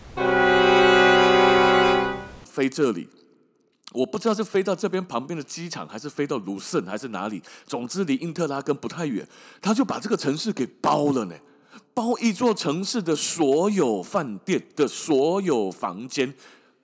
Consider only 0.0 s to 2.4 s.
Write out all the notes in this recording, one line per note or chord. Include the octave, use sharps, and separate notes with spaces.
C3 G3 C#4 F#4 G#4 B4